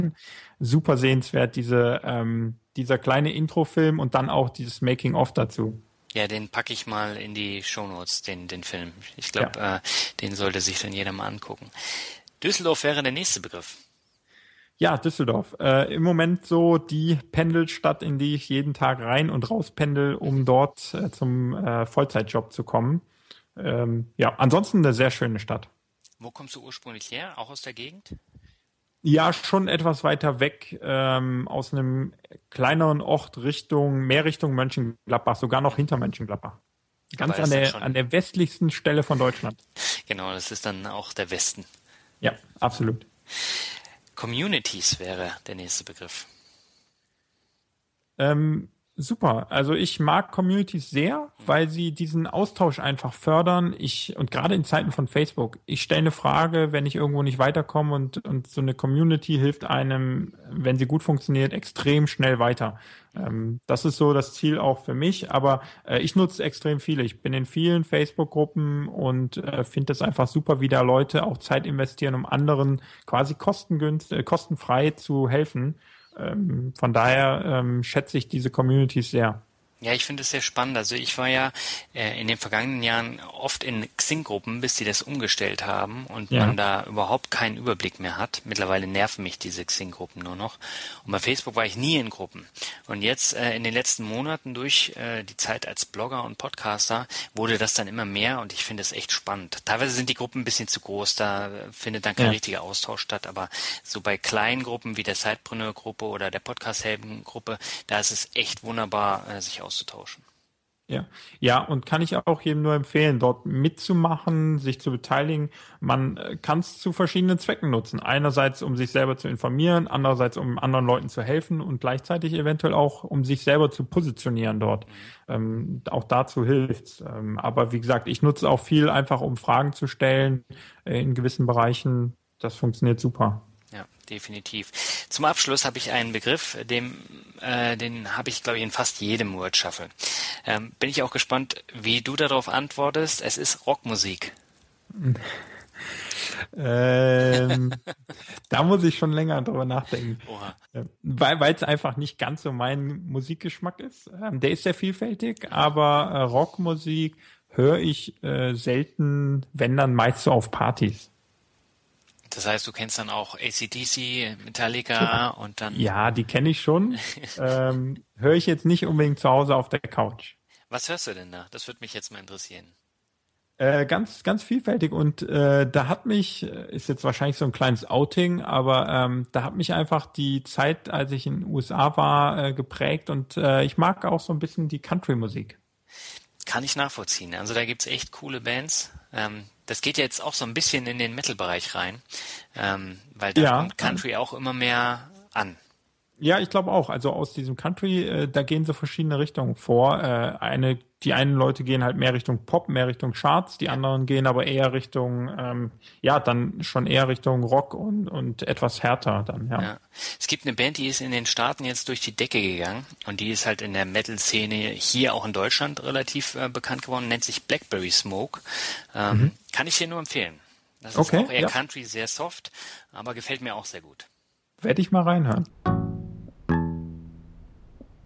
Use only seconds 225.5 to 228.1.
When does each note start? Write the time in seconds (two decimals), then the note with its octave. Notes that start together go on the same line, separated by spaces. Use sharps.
225.66 A1 F#2 F#4
226.49 E2 G#5 A5